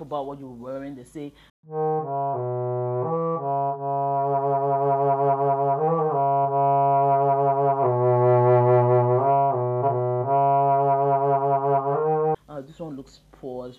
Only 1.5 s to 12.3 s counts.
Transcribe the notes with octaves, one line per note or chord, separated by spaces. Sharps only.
D#3
C#3
B2
E3
C#3
C#3
D#3
E3
D#3
C#3
C#3
B2
C#3
B2
C#3
B2
C#3
D#3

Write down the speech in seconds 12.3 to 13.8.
oh, "This one looks poor. This